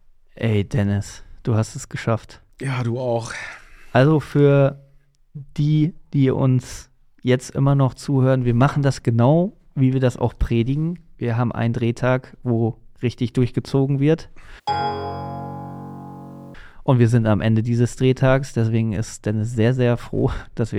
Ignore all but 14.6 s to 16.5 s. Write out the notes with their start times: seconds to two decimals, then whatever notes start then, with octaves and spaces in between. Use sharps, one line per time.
14.67 F#1 A#3 G#5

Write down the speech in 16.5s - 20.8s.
Und wir sind am Ende dieses Drehtags, deswegen ist Dennis sehr, sehr froh, dass wir